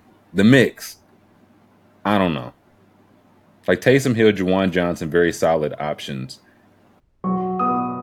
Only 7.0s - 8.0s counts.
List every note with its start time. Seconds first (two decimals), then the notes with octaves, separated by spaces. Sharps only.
7.24 F#3 C#6
7.59 B3 D#6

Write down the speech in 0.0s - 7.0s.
the mix. I don't know. Like Taysom Hill, Juwan Johnson, very solid options.